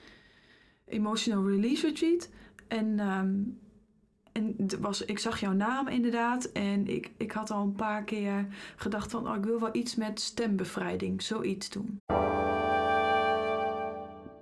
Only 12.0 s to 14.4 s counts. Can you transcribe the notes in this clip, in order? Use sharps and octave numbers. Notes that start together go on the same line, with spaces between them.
E2 G2 G3 A3 D5 G5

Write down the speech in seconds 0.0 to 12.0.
Emotional Release Retreat. En, ehm, en was, ik zag jouw naam inderdaad. En ik, ik had al een paar keer gedacht van... Oh, ik wil wel iets met stembevrijding. Zoiets doen.